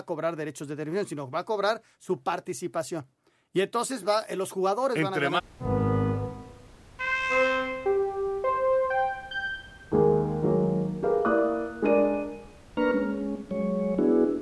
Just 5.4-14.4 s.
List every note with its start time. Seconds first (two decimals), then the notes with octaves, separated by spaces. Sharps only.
5.62 G#1 B3
7.00 C5
7.31 C4
7.86 G4
8.44 C5
8.90 G5
9.31 G6
9.92 D#2 G#3 A#3 G#4
10.42 D#3 F#3 G#3 A#3
11.03 G4 G#4 A#4 B4 F5
11.25 A#3 E4 D5 F5 D#6 F#6
11.82 G#3 D4 G#4 A#4 D5 D#7
12.77 A#3 D4 B4 A#5 C#6 F6
12.94 G#3 C#4
13.51 F#3 G#3 C#5
13.99 B3 D4 E4 F#4 G#4